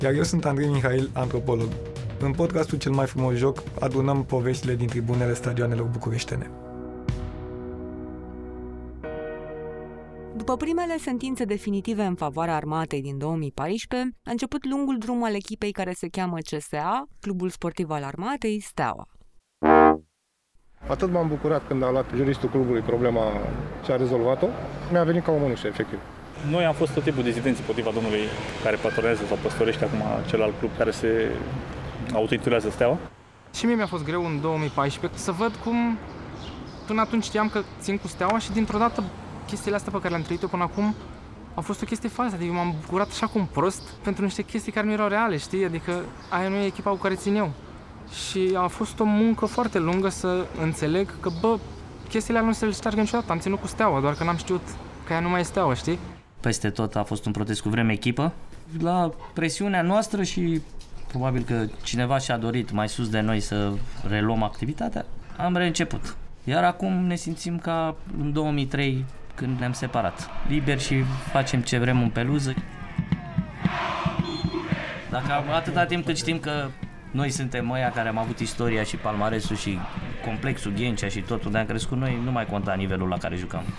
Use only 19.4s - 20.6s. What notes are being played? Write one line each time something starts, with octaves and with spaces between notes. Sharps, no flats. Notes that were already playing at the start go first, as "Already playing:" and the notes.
D#2 D#3